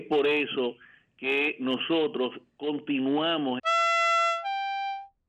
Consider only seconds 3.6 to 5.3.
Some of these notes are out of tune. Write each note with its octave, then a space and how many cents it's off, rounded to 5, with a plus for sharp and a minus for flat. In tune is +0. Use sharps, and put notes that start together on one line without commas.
E5 +40
G5 +5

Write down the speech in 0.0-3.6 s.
por eso que nosotros continuamos